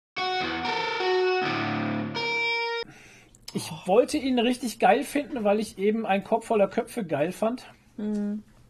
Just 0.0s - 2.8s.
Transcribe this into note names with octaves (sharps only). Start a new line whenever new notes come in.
F#4
E2 E3
A4 A#4
F#4
D2 A2
A#4